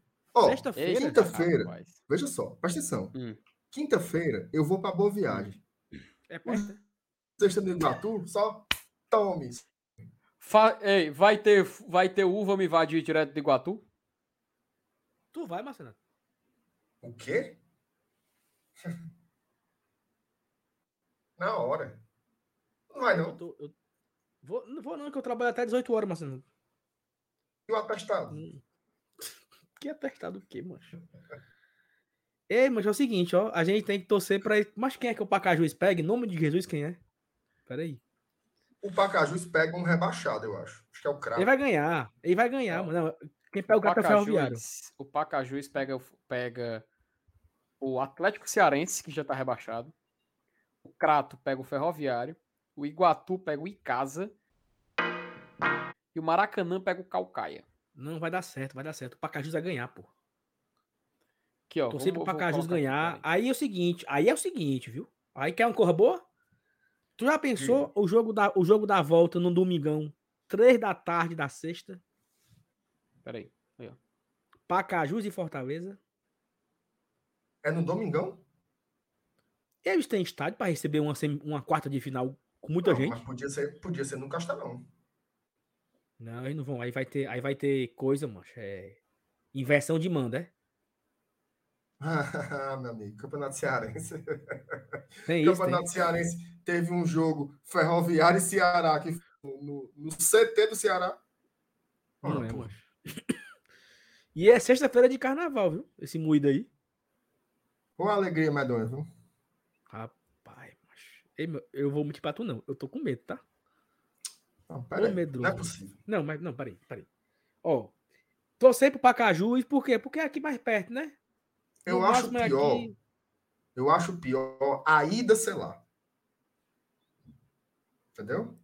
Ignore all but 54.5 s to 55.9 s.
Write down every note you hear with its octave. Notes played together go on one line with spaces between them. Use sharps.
F3 A#3 D#4 B4
C#3 F3 A#3 D#4